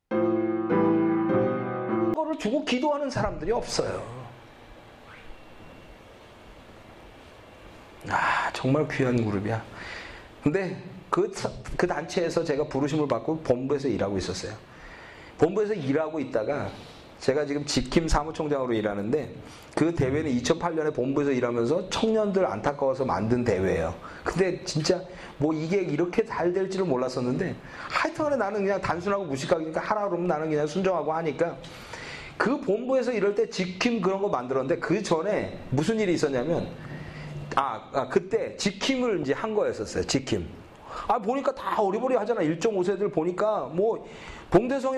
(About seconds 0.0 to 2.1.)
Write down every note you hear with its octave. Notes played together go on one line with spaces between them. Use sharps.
A2 F3 C5
A2 E3 G3 B4
B2 G3 C5
A2 F3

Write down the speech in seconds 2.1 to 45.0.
거를 주고 기도하는 사람들이 없어요. 아 정말 귀한 그룹이야. 근데 그, 그 단체에서 제가 부르심을 받고 본부에서 일하고 있었어요. 본부에서 일하고 있다가 제가 지금 직킴 사무총장으로 일하는데 그 대회는 2008년에 본부에서 일하면서 청년들 안타까워서 만든 대회예요. 근데 진짜 뭐 이게 이렇게 잘 될지를 몰랐었는데 하여튼간에 나는 그냥 단순하고 무식하니까 하라 그러면 나는 그냥 순종하고 하니까 그 본부에서 이럴 때 직킴 그런 거 만들었는데 그 전에 무슨 일이 있었냐면 아, 아 그때 직킴을 이제 한 거였었어요. 직킴. 아 보니까 다 어리버리 하잖아. 1.5세들 보니까 뭐 봉대성이